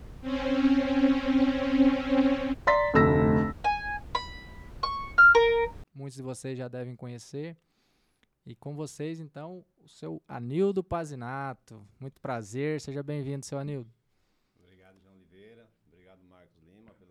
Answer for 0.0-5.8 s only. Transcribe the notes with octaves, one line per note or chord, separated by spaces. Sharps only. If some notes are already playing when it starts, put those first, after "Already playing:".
C4 C#4
D5 A#5 C6 A6 B6
F1 D2 E6 A#6
G#5
B5
C#6
F6
A#4